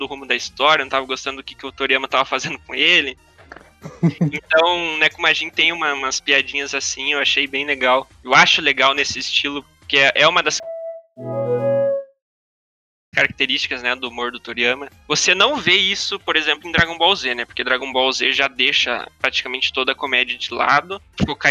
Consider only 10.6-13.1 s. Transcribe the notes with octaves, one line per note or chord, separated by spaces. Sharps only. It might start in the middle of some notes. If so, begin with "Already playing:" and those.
Already playing: E5
B2 G#3 E4 G#4 E5
C#5
B4
C#5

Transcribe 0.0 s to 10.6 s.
do rumo da história, não estava gostando do que, que o Toriyama estava fazendo com ele. então, né, como a gente tem uma, umas piadinhas assim, eu achei bem legal. Eu acho legal nesse estilo, que é, é uma das